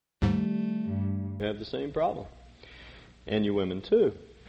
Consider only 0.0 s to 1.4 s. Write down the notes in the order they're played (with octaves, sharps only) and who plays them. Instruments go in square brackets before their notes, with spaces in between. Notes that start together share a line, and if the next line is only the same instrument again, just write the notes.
[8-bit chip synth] D#2 G#2 [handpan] D#3 G3 [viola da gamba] A3
[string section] G2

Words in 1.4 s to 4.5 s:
have the same problem, and you women too.